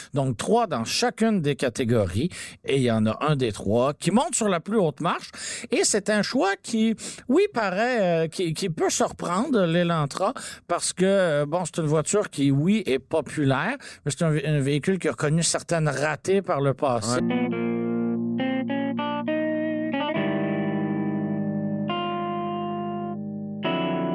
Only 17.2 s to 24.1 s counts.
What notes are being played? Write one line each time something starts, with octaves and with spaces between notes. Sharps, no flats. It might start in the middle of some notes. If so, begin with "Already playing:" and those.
Already playing: A#2 F3
B3
A#3
C4
C#4
D4
D#4
C#4
D4
D#4
G#2 D#3 G3 E4
F4
F2 D3 F#3 E4